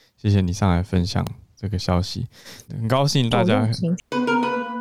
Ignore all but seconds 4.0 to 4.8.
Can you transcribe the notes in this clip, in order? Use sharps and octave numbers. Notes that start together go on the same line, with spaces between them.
B3 B4
B3 A#4
A#3 B4
A#3